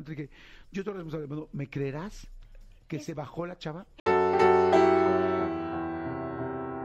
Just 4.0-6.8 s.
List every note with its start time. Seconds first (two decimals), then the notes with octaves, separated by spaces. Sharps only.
4.06 F#2 F#4 A4
4.33 G4
4.39 F#2 F#4 A4
4.72 F#3 E4 G4
5.06 F#2
5.39 E2
5.73 E2
6.05 C3
6.39 C3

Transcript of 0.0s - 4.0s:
Entonces dije, yo soy responsable. Bueno, ¿me creerás que se bajó la chava?